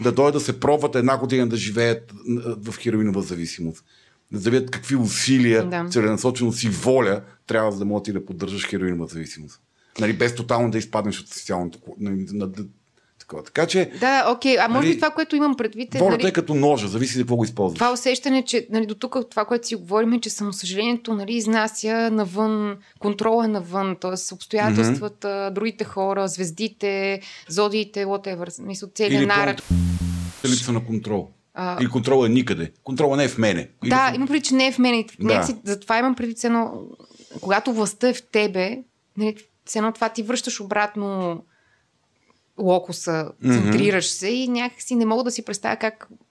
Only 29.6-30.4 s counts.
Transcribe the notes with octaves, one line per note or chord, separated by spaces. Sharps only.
F2
F2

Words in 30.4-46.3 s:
липса на контрол. А- Или контрола е никъде. Контрола не е в мене. Или Да, в- имам предвид, че не е в мен. Да. Да. Затова имам предвид, едно, когато властта е в тебе, нали, все едно това ти връщаш обратно локуса, центрираш се и някакси не мога да си представя как